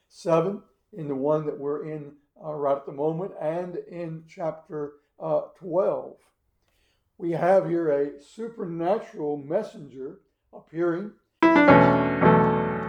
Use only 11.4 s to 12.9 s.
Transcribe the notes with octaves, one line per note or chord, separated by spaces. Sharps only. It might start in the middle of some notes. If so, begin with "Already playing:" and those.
E4
D4
E2 B2 A3 C#4
E2 B2 A3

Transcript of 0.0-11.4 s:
7, in the one that we're in uh, right at the moment, and in chapter uh, 12. We have here a supernatural messenger appearing,